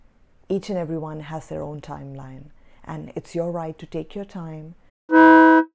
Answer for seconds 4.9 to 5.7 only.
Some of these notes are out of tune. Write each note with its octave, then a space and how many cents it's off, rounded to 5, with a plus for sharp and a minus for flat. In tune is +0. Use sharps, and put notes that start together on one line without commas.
E4 -40 B4 +40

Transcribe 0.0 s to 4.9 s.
each and everyone has their own timeline, and it's your right to take your time